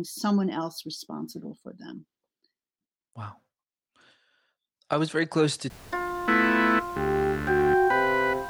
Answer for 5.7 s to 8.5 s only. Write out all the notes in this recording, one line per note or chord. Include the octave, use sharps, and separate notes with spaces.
F4
A3 B3 E4
D2 G4
F#4 G5
C3 B4 B5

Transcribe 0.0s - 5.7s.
someone else responsible for them. Wow. I was very close to